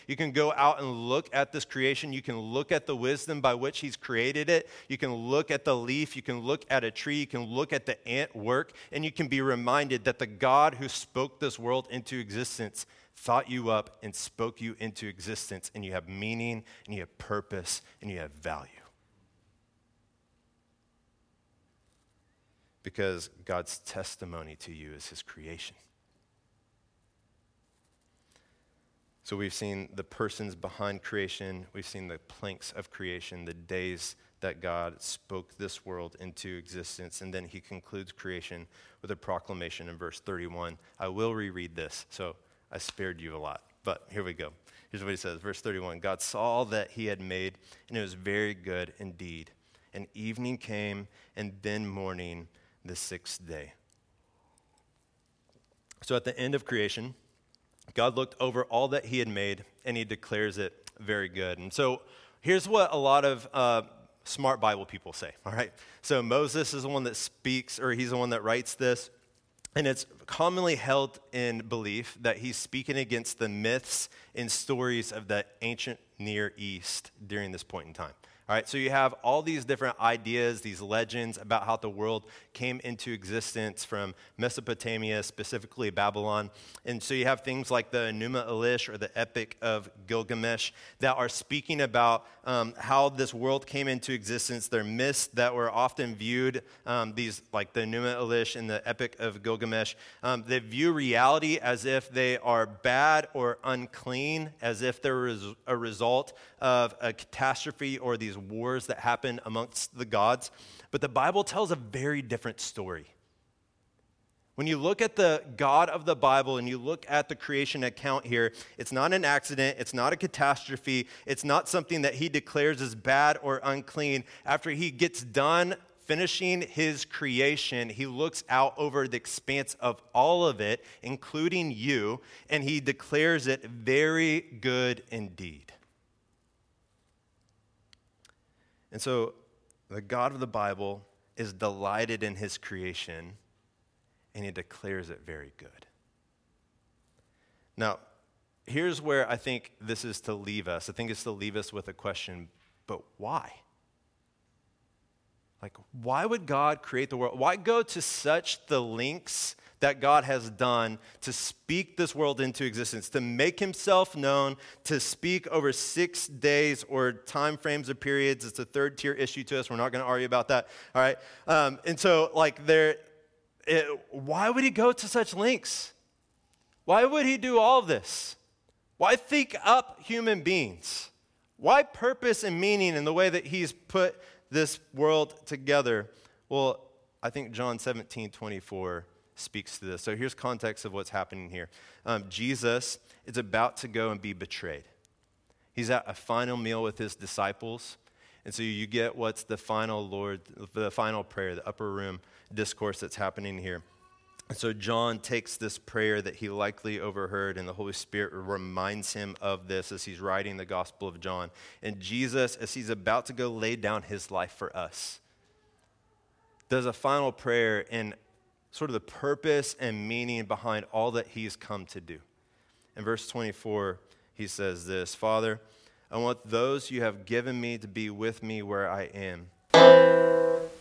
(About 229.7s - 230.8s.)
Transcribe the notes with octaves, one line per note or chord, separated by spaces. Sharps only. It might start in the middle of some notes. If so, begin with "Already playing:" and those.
E3 C4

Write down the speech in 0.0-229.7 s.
You can go out and look at this creation. You can look at the wisdom by which He's created it. You can look at the leaf. You can look at a tree. You can look at the ant work. And you can be reminded that the God who spoke this world into existence thought you up and spoke you into existence, and you have meaning, and you have purpose, and you have value. Because God's testimony to you is his creation. So we've seen the persons behind creation, we've seen the planks of creation, the days that God spoke this world into existence, and then he concludes creation with a proclamation in verse 31. I will reread this. So I spared you a lot. But here we go. Here's what he says, verse 31 God saw all that he had made, and it was very good indeed. And evening came, and then morning, the sixth day. So at the end of creation, God looked over all that he had made and he declares it very good. And so here's what a lot of uh, smart Bible people say, all right? So Moses is the one that speaks, or he's the one that writes this. And it's commonly held in belief that he's speaking against the myths and stories of the ancient Near East during this point in time. All right, so you have all these different ideas, these legends about how the world came into existence from Mesopotamia, specifically Babylon. And so you have things like the Enuma Elish or the Epic of Gilgamesh that are speaking about um, how this world came into existence. They're myths that were often viewed, um, these like the Enuma Elish and the Epic of Gilgamesh, um, they view reality as if they are bad or unclean, as if they're a result of a catastrophe or these these wars that happen amongst the gods. But the Bible tells a very different story. When you look at the God of the Bible and you look at the creation account here, it's not an accident, it's not a catastrophe, it's not something that he declares as bad or unclean. After he gets done finishing his creation, he looks out over the expanse of all of it, including you, and he declares it very good indeed. And so the God of the Bible is delighted in his creation and he declares it very good. Now, here's where I think this is to leave us. I think it's to leave us with a question, but why? Like, why would God create the world? Why go to such the lengths that God has done to speak this world into existence, to make himself known, to speak over six days or time frames or periods? It's a third tier issue to us. We're not going to argue about that. All right. Um, and so, like, there, it, why would he go to such lengths? Why would he do all this? Why think up human beings? Why purpose and meaning in the way that he's put this world together? Well, I think John 17, 24 speaks to this. So here's context of what's happening here. Um, Jesus is about to go and be betrayed. He's at a final meal with his disciples. And so you get what's the final Lord, the final prayer, the upper room discourse that's happening here. And so John takes this prayer that he likely overheard, and the Holy Spirit reminds him of this as he's writing the Gospel of John. And Jesus, as he's about to go lay down his life for us, does a final prayer in sort of the purpose and meaning behind all that he's come to do. In verse 24, he says this Father, I want those you have given me to be with me where I am